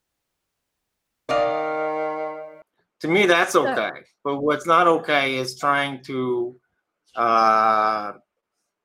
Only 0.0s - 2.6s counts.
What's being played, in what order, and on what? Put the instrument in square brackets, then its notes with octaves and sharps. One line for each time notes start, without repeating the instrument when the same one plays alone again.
[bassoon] D#3 [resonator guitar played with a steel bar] D5 D#5 F5